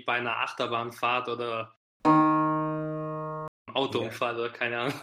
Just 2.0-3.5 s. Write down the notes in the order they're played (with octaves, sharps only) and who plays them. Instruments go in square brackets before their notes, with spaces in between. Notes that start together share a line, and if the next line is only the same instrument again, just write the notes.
[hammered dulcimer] D#3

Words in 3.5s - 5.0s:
Autounfall ja. oder keine Ahnung.